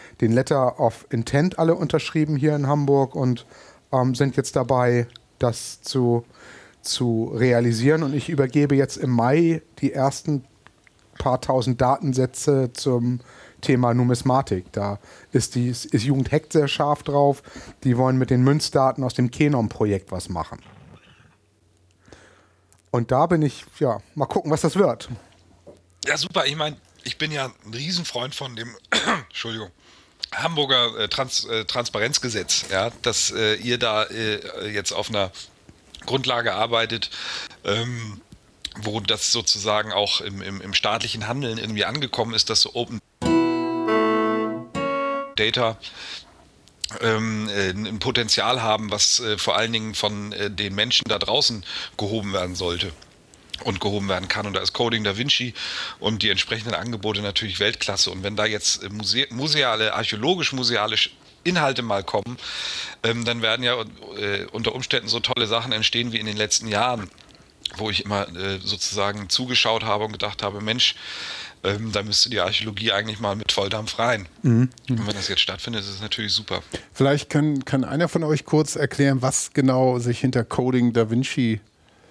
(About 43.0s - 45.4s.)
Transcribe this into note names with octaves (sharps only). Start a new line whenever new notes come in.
B2 E4
A3
A#3 C#4